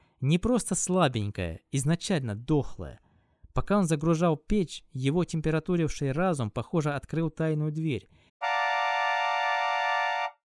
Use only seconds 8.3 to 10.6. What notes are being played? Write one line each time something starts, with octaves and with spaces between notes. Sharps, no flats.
D5 F5 F#5 A5 A#5 D6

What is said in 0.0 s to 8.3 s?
Не просто слабенькая, изначально дохлая. Пока он загружал печь, его температуривший разум, похоже, открыл тайную дверь,